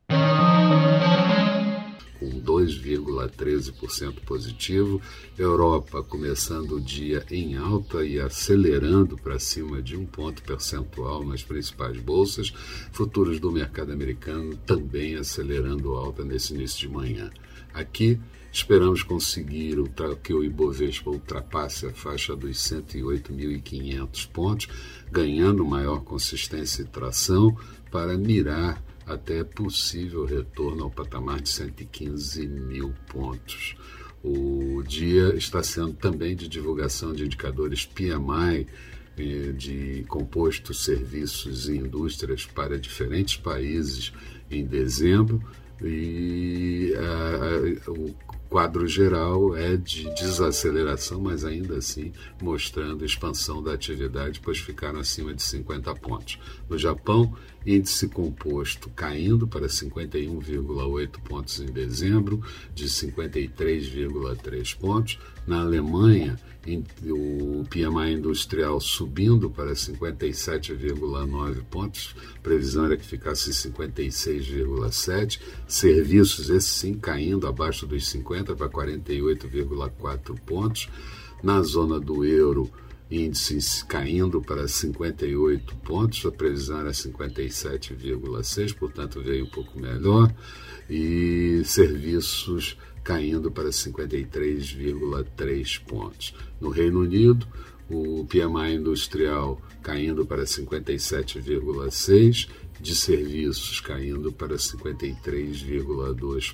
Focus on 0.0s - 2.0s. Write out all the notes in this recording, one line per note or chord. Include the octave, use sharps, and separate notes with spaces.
D#3 C#4
D#4
F3
D#3 C#4
F3
F#3
G#3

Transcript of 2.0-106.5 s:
com 2,13% positivo, Europa começando o dia em alta e acelerando para cima de um ponto percentual nas principais bolsas, futuros do mercado americano também acelerando alta nesse início de manhã. Aqui, Esperamos conseguir que o Ibovespa ultrapasse a faixa dos 108.500 pontos, ganhando maior consistência e tração para mirar até possível retorno ao patamar de 115 mil pontos. O dia está sendo também de divulgação de indicadores PMI eh, de compostos, serviços e indústrias para diferentes países em dezembro e uh, o quadro geral é de desaceleração, mas ainda assim mostrando expansão da atividade, pois ficaram acima de 50 pontos. No Japão, índice composto caindo para 51,8 pontos em dezembro, de 53,3 pontos. Na Alemanha, o PMI industrial subindo para 57,9 pontos, previsão era que ficasse 56,7, serviços, esse sim, caindo abaixo dos 50 para 48,4 pontos. Na zona do euro, índices caindo para 58 pontos, a previsão era 57,6, portanto veio um pouco melhor, e serviços caindo para 53,3 pontos. No Reino Unido, o PMI industrial caindo para 57,6, de serviços caindo para 53,2